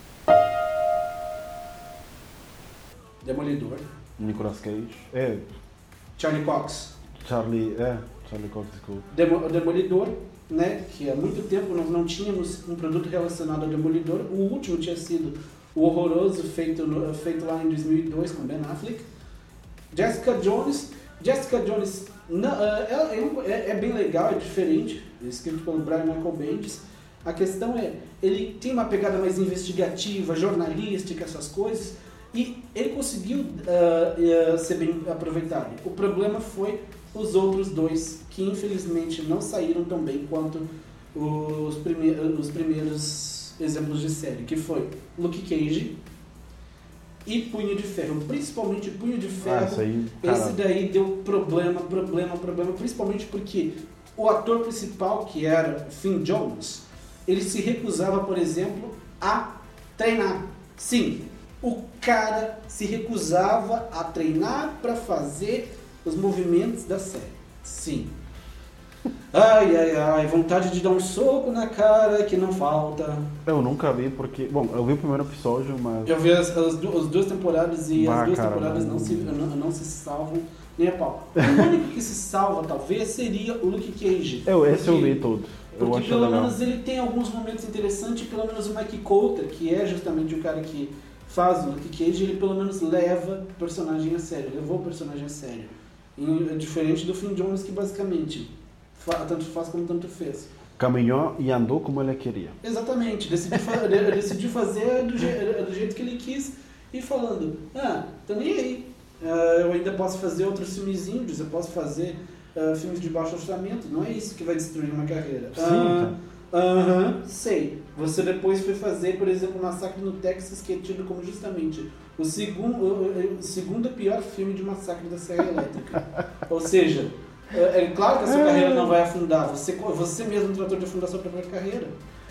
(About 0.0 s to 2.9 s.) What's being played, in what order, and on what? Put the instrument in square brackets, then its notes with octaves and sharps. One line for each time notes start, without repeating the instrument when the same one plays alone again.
[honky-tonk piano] D#5 F5